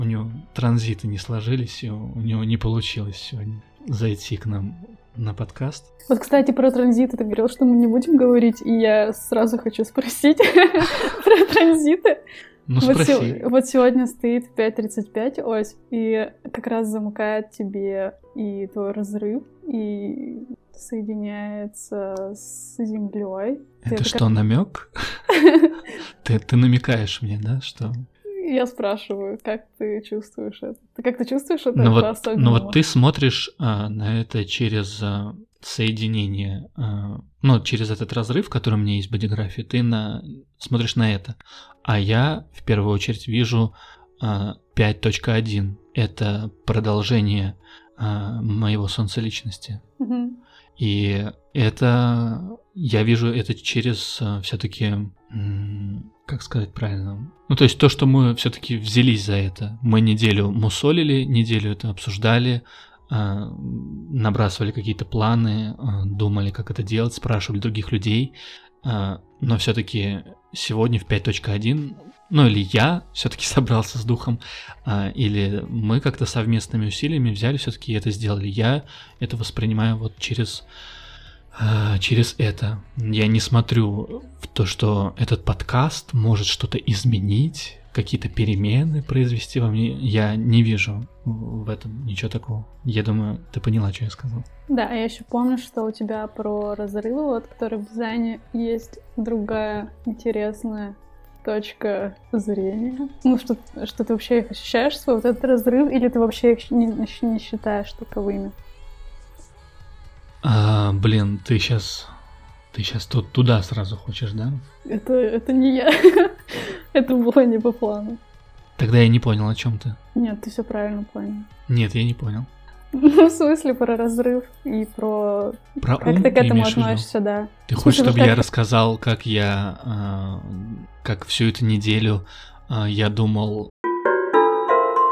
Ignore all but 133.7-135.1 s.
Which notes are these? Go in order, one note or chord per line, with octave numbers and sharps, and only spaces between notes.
F4
E4 F#4 G4 B4 C#5 D5
D4 E4 F4 A4 B5 E6
A#4 C5 E5 F5 C6
C6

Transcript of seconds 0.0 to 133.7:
него транзиты не сложились, и у, у него не получилось сегодня зайти к нам на подкаст. Вот, кстати, про транзиты ты говорил, что мы не будем говорить, и я сразу хочу спросить про транзиты. Ну, спроси. Вот сегодня стоит 5.35 ось, и как раз замыкает тебе и твой разрыв, и соединяется с землей. Это, это что, как... намек? ты, ты намекаешь мне, да, что? Я спрашиваю, как ты чувствуешь это? Ты как ты чувствуешь это? Ну вот, ну вот ты смотришь а, на это через а, соединение, а, ну, через этот разрыв, который у меня есть в бодиграфии, ты на, смотришь на это. А я в первую очередь вижу а, 5.1. Это продолжение а, моего солнца личности. Угу. И это я вижу это через а, все-таки, как сказать правильно, ну то есть то, что мы все-таки взялись за это. Мы неделю мусолили, неделю это обсуждали, э, набрасывали какие-то планы, э, думали, как это делать, спрашивали других людей, э, но все-таки сегодня в 5.1 ну или я все-таки собрался с духом, а, или мы как-то совместными усилиями взяли все-таки это сделали. Я это воспринимаю вот через а, через это. Я не смотрю в то, что этот подкаст может что-то изменить, какие-то перемены произвести во мне. Я не вижу в этом ничего такого. Я думаю, ты поняла, что я сказал. Да, я еще помню, что у тебя про разрывы, вот, которые в дизайне есть другая интересная точка зрения? Ну, что, что ты вообще их ощущаешь, свой вот этот разрыв, или ты вообще их не, не считаешь таковыми? А, блин, ты сейчас... Ты сейчас тут туда сразу хочешь, да? Это, это не я. это было не по плану. Тогда я не понял, о чем ты. Нет, ты все правильно понял. Нет, я не понял. Ну, в смысле, про разрыв и про... Про как ум ты к этому относишься, да. Ты хочешь, чтобы я рассказал, как я, а, как всю эту неделю а, я думал